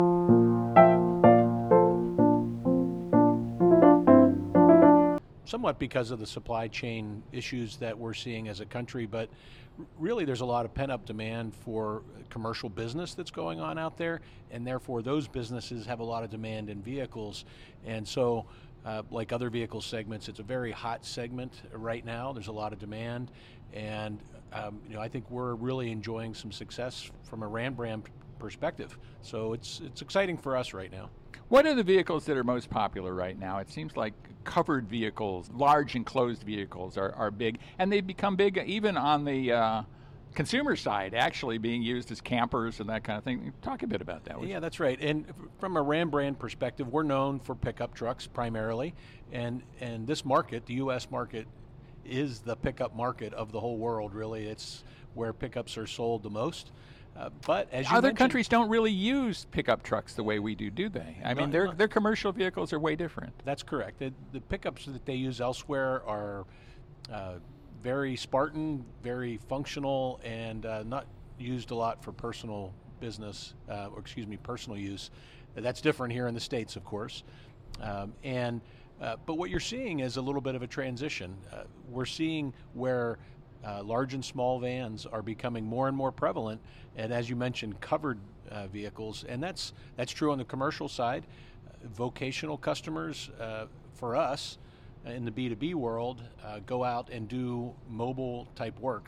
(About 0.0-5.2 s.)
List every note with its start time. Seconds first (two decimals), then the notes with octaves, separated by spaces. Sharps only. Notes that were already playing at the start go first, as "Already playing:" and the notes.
Already playing: F3
0.29 A#2
0.76 F3 E5 G5
1.24 A#2 D5 F5
1.71 F3 A4 C5
2.18 A#2 D4
2.65 F3 C4
3.13 A#2 D4
3.60 F3 F4
3.71 E4
3.82 D4 F4
4.07 G2 C4 E4
4.55 F3 D4
4.69 E4
4.82 D4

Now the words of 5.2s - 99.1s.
somewhat because of the supply chain issues that we're seeing as a country, but really there's a lot of pent up demand for commercial business that's going on out there, and therefore those businesses have a lot of demand in vehicles. And so, uh, like other vehicle segments, it's a very hot segment right now. There's a lot of demand, and um, you know I think we're really enjoying some success from a Ram brand perspective. So it's it's exciting for us right now. What are the vehicles that are most popular right now? It seems like covered vehicles, large enclosed vehicles, are, are big, and they've become big even on the uh, consumer side, actually being used as campers and that kind of thing. Talk a bit about that. Yeah, that's right. And from a Ram brand perspective, we're known for pickup trucks primarily, and and this market, the U.S. market, is the pickup market of the whole world. Really, it's where pickups are sold the most. Uh, but as other countries don't really use pickup trucks the way we do, do they? I mean, their their commercial vehicles are way different. That's correct. The, the pickups that they use elsewhere are uh, very Spartan, very functional, and uh, not used a lot for personal business, uh, or excuse me, personal use. That's different here in the states, of course, um, and. Uh, but what you're seeing is a little bit of a transition. Uh, we're seeing where uh, large and small vans are becoming more and more prevalent, and as you mentioned, covered uh, vehicles, and that's that's true on the commercial side. Uh, vocational customers uh, for us in the B2B world uh, go out and do mobile type work.